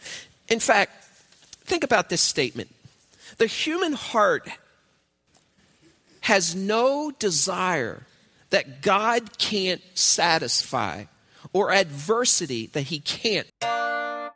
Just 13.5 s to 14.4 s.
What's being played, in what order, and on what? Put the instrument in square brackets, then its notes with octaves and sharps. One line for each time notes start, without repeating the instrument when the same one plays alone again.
[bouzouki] A#3 D4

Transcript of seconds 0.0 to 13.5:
In fact, think about this statement the human heart has no desire that God can't satisfy or adversity that he can't